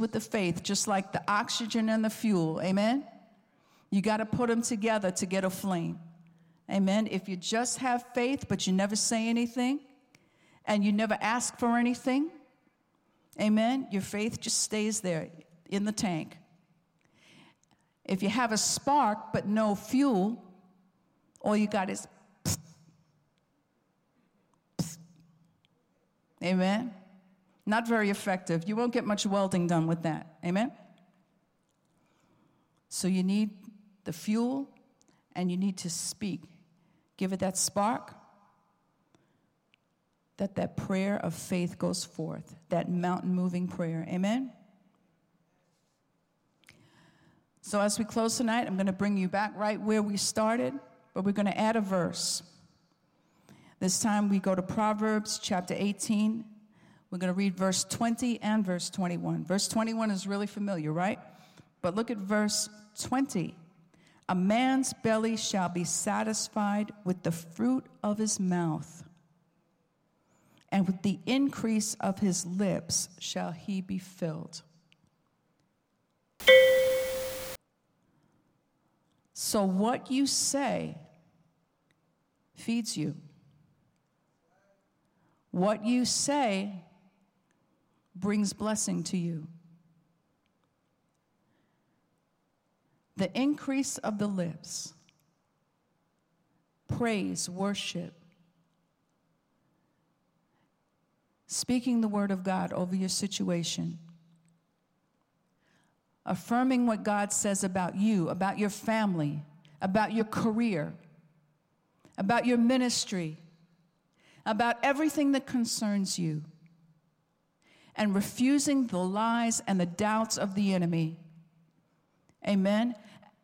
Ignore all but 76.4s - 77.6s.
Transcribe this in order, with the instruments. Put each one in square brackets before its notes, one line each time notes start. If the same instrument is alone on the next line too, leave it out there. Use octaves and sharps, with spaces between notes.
[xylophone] C5 B6 C#7 G7